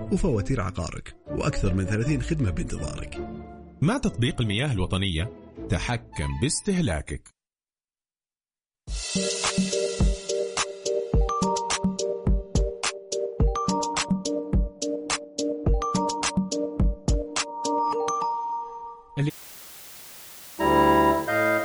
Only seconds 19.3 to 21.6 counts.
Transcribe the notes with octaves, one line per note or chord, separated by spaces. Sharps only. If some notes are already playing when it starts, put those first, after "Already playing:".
D2 G3 E4 A#5
A2 D#5 F5 G6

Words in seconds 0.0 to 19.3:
وفواتير عقارك وأكثر من 30 خدمة بانتظارك. مع تطبيق المياه الوطنية؟ تحكم باستهلاكك. اللي